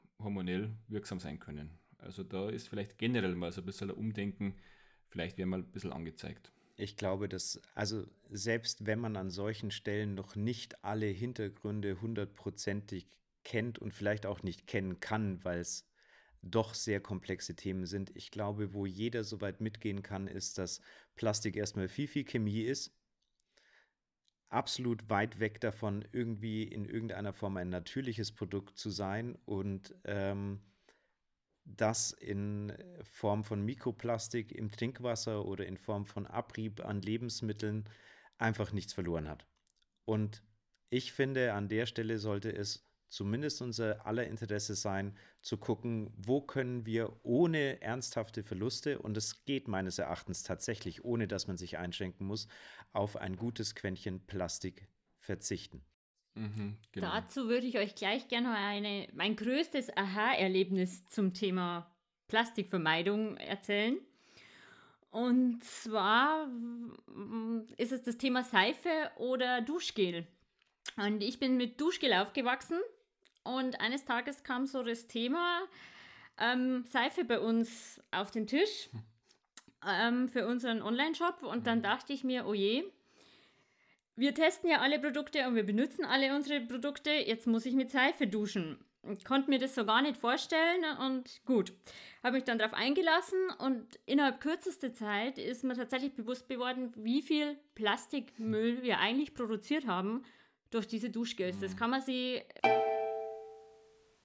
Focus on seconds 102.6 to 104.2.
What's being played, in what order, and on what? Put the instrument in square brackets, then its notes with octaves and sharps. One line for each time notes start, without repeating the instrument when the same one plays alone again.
[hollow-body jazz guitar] A4 E5 G5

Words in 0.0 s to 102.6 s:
hormonell wirksam sein können. Also da ist vielleicht generell mal so ein bisschen ein Umdenken, vielleicht wäre mal ein bisschen angezeigt. Ich glaube, dass, also selbst wenn man an solchen Stellen noch nicht alle Hintergründe hundertprozentig kennt und vielleicht auch nicht kennen kann, weil es doch sehr komplexe Themen sind. Ich glaube, wo jeder soweit mitgehen kann, ist, dass Plastik erstmal viel, viel Chemie ist. Absolut weit weg davon, irgendwie in irgendeiner Form ein natürliches Produkt zu sein und ähm, das in Form von Mikroplastik im Trinkwasser oder in Form von Abrieb an Lebensmitteln einfach nichts verloren hat. Und ich finde, an der Stelle sollte es zumindest unser aller Interesse sein, zu gucken, wo können wir ohne ernsthafte Verluste, und es geht meines Erachtens tatsächlich, ohne dass man sich einschränken muss, auf ein gutes Quäntchen Plastik verzichten. Mhm, genau. Dazu würde ich euch gleich gerne eine, mein größtes Aha-Erlebnis zum Thema Plastikvermeidung erzählen. Und zwar ist es das Thema Seife oder Duschgel. Und ich bin mit Duschgel aufgewachsen und eines Tages kam so das Thema ähm, Seife bei uns auf den Tisch ähm, für unseren Online-Shop. Und dann dachte ich mir, oh je, wir testen ja alle Produkte und wir benutzen alle unsere Produkte. Jetzt muss ich mit Seife duschen. Ich konnte mir das so gar nicht vorstellen und gut, habe mich dann darauf eingelassen und innerhalb kürzester Zeit ist mir tatsächlich bewusst geworden, wie viel Plastikmüll wir eigentlich produziert haben durch diese Duschgels. Mhm. Das kann man sich